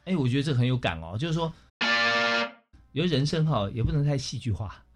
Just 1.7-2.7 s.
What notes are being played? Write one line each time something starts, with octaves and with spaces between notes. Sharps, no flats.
A#3 D5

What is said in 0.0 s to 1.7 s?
哎，我觉得这很有感哦，就是说，